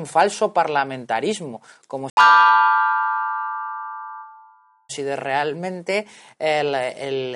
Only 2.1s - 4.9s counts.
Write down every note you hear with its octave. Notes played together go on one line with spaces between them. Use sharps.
A5 B5 D6 F6 G6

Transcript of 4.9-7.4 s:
si de realmente el,